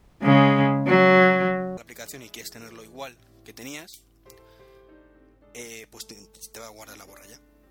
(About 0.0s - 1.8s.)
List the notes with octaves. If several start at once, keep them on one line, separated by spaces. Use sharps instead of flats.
C#3 G#3
F#3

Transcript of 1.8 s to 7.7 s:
la aplicación y quieres tenerlo igual que tenías, eh, pues te, va a guardar la borralla.